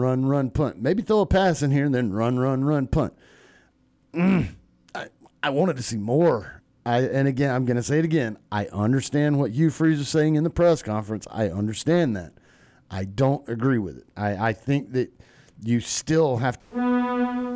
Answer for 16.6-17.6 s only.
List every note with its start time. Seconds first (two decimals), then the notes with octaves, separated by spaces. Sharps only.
16.76 B3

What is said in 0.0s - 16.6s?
run, run, punt. Maybe throw a pass in here and then run, run, run, punt. Mm, I, I wanted to see more. I and again, I'm going to say it again. I understand what Hugh Freeze was saying in the press conference. I understand that. I don't agree with it. I, I think that you still have